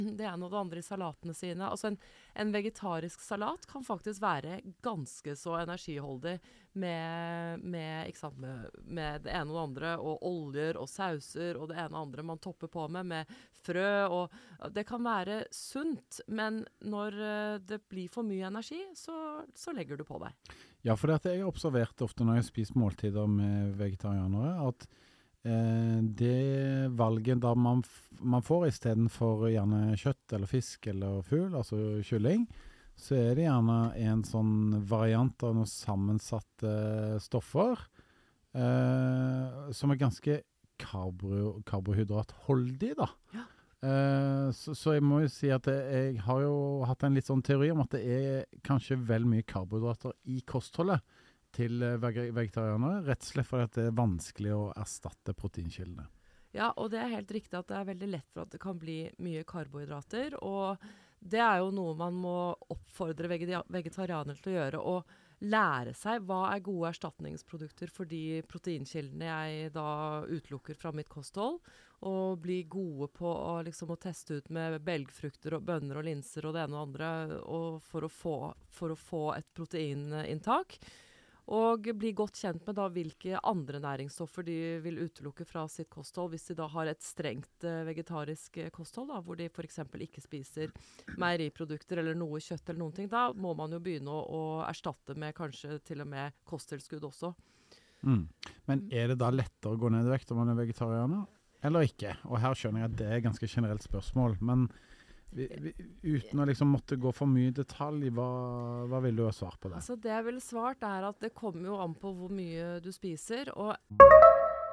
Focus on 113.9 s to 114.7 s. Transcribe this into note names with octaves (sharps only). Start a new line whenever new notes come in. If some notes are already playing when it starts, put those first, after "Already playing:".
Already playing: G#2
B1 C#5
D#5
E5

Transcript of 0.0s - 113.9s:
det ene og det andre i salatene sine. Altså en, en vegetarisk salat kan faktisk være ganske så energiholdig med, med, sant, med, med det ene og det andre, og oljer og sauser og det ene og andre man topper på med, med frø og Det kan være sunt, men når eh, det blir for mye energi, så, så legger du på deg. Ja, for det jeg har observert ofte når jeg spiser måltider med vegetarianere, at eh, det valget da man, man får istedenfor gjerne kjøtt eller fisk eller fugl, altså kylling, så er det gjerne en sånn variant av noen sammensatte stoffer eh, som er ganske karbo karbohydratholdig, da. Ja. Eh, så, så jeg må jo si at jeg har jo hatt en litt sånn teori om at det er kanskje vel mye karbohydrater i kostholdet til eh, vegetarianere, rett og slett fordi at det er vanskelig å erstatte proteinkildene. Ja, og det er helt riktig at det er veldig lett for at det kan bli mye karbohydrater. Og det er jo noe man må oppfordre vege- vegetarianere til å gjøre. Og lære seg hva er gode erstatningsprodukter for de proteinkildene jeg da utelukker fra mitt kosthold. Og bli gode på å, liksom, å teste ut med belgfrukter og bønner og linser og det ene og det andre og for, å få, for å få et proteininntak. Og bli godt kjent med da hvilke andre næringsstoffer de vil utelukke fra sitt kosthold, hvis de da har et strengt eh, vegetarisk eh, kosthold, da, hvor de f.eks. ikke spiser meieriprodukter eller noe kjøtt eller noen ting. Da må man jo begynne å, å erstatte med kanskje til og med kosttilskudd også. Mm. Men er det da lettere å gå ned i vekt om man er vegetarianer, eller ikke? Og her skjønner jeg at det er et ganske generelt spørsmål, men vi, vi, uten å liksom måtte gå for mye i detalj, hva, hva vil du ha svar på det? Altså Det jeg ville svart, er at det kommer jo an på hvor mye du spiser. Og